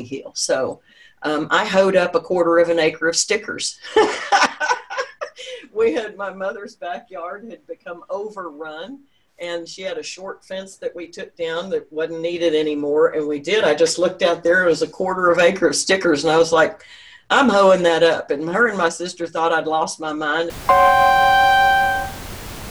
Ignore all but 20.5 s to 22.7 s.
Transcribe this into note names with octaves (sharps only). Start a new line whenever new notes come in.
C#5 F#5 G5 C6